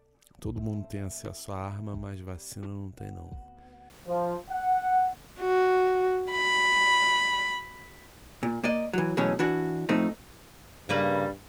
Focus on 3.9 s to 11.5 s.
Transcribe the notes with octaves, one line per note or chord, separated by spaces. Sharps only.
F3
F#5
F#4
B5
A#2
A#3 D5 D#5
E3 F#3
B2 E3 F#3 A3 C#4 G#4
E3 D4 F#4
A2 F3 A3 C4 D#4
G2 C#3 G3 A#3 B4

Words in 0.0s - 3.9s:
todo mundo tem acesso à arma, mas vacina não tem não.